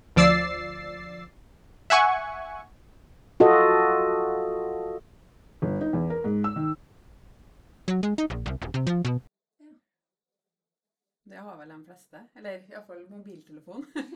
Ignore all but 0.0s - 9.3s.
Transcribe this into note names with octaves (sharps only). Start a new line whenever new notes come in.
D2 F3 D5 E6 A6 C7
E5 F#5 G#5 C#6
F4 F#4 A4 D#5
G1
D#4
E2
A#4
G#2
E6
D#3
F#3
G#3
D#4
A#1
C2
D#1
C3
F3
B2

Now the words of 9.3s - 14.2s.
Ja. Det har vel de fleste. Eller iallfall mobiltelefon.